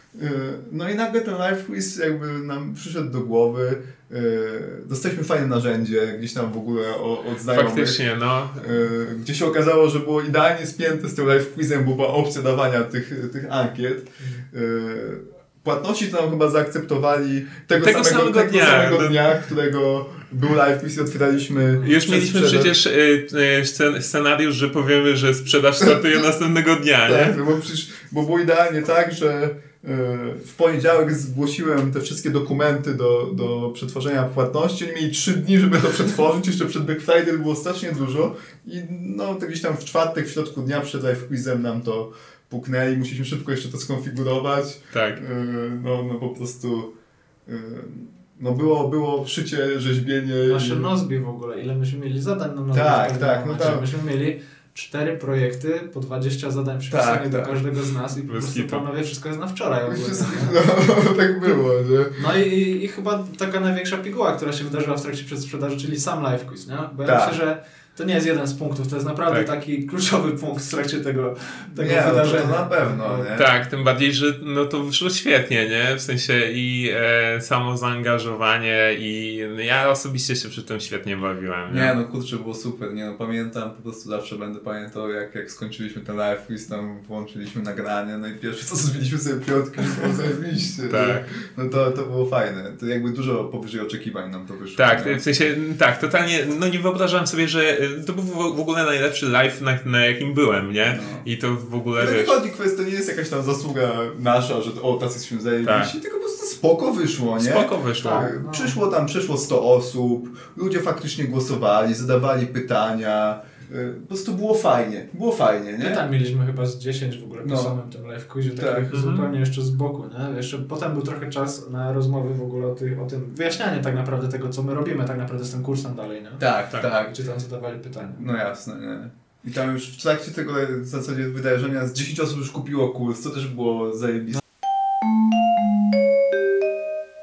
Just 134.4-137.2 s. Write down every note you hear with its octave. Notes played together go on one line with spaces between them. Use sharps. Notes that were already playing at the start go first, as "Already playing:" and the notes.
G5
A3
F5
G#3
C#5
G4
D#5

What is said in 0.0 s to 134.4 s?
Y, No i nagle ten live quiz jakby nam przyszedł do głowy. y, Dostaliśmy fajne narzędzie gdzieś tam w ogóle od znajomych. Faktycznie, no. y, Gdzie się okazało, że było idealnie spięte z tym live quizem, bo była opcja dawania tych, tych ankiet. Y, Płatności to nam chyba zaakceptowali tego, Tego samego, samego dnia. samego Do- dnia, którego był live quiz i otwieraliśmy. Już mieliśmy sprzedaż. przecież y, y, scen- scenariusz, że powiemy, że sprzedaż startuje następnego dnia, Tak, nie? no bo przecież bo było idealnie tak, że w poniedziałek zgłosiłem te wszystkie dokumenty do, do przetworzenia płatności. Oni mieli trzy dni, żeby to przetworzyć. Jeszcze przed Black Friday było strasznie dużo. I no to gdzieś tam w czwartek, w środku dnia przed live quizem nam to puknęli. Musieliśmy szybko jeszcze to skonfigurować. Tak. Y, no, no po prostu y, no było, było szycie, rzeźbienie. Nasze i- Nozbi w ogóle, ile myśmy mieli zadań na Nozbi Tak, tak, no tak. Myśmy mieli cztery projekty, po 20 zadań przypisanych Tak, do tak. każdego z nas i po prostu panowie wszystko jest na wczoraj ogólnie. No, tak było, nie? No i, i, i chyba taka największa piguła, która się wydarzyła w trakcie przedsprzedaży, czyli sam live quiz, nie? Bo ja Tak. myślę, że to nie jest jeden z punktów, to jest naprawdę Tak. taki kluczowy punkt w trakcie tego, tego Nie, no to- wydarzenia. to na pewno, nie? Tak, tym bardziej, że no to wyszło świetnie, nie? W sensie i e, samo zaangażowanie i ja osobiście się przy tym świetnie bawiłem, nie? Nie, no kurczę, było super, nie no, pamiętam, po prostu zawsze będę pamiętał, jak, jak skończyliśmy ten live quiz, tam włączyliśmy nagranie, no i pierwsze co zbiliśmy sobie piątki, było zajebiście. Tak. No to, to było fajne, to jakby dużo powyżej oczekiwań nam to wyszło. Tak, nie? w sensie, tak, totalnie, no nie wyobrażałem sobie, że to był w ogóle najlepszy live, na, na jakim byłem, nie? No. I to w ogóle, Ale nie wiesz, chodzi kwestia, to nie jest jakaś tam zasługa nasza, że o, tacy jesteśmy zajebiści, tylko po prostu spoko wyszło, nie? spoko wyszło. Tak. Tak, Przyszło tam, przyszło 100 osób, ludzie faktycznie głosowali, zadawali pytania, y, po prostu było fajnie, było fajnie, nie? My tam mieliśmy chyba z 10 w ogóle po No. samym tym live quizie, Tak. takich Mhm. zupełnie jeszcze z boku, nie? Jeszcze potem był trochę czas na rozmowy w ogóle o, tych, o tym, wyjaśnianie tak naprawdę tego, co my robimy tak naprawdę z tym kursem dalej, nie? Tak, Tak. tak. Gdzie tam zadawali pytania. No jasne, nie. I tam już w trakcie tego w zasadzie wydarzenia z 10 osób już kupiło kurs, to też było zajebiste.